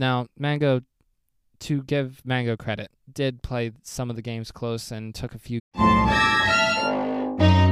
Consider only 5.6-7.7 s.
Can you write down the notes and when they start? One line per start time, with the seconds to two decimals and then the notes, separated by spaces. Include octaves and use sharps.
5.78 B1 F2 A2 A5 C6
6.08 A5 D6 E6 G#6 A#6
6.44 E5 A5 F6
6.83 G#1
7.38 F#2 D#4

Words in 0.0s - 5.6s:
Now, Mango to give Mango credit, did play some of the games close and took a few